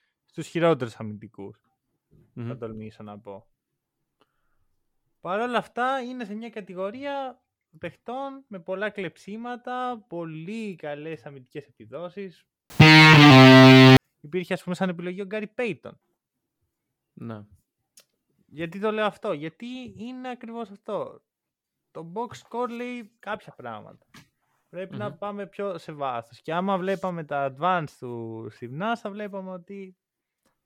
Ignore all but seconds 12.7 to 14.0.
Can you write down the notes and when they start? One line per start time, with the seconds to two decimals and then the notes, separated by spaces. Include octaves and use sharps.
12.81 D#3
13.13 D3
13.30 C3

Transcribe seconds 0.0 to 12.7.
στους χειρότερους αμυντικούς. Mm-hmm. Θα τολμήσω να πω. Παρ' όλα αυτά είναι σε μια κατηγορία παιχτών με πολλά κλεψίματα, πολύ καλές αμυντικές επιδόσεις.